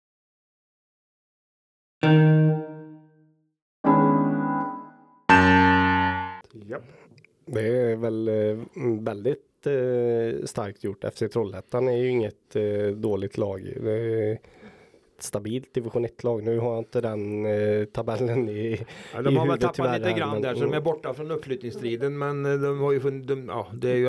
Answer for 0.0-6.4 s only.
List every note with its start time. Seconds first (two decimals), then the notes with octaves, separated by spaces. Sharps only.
2.03 D#3
3.84 D#3 G#3 B3 C#4 D4 E4
5.29 F#2 A5 G6 E7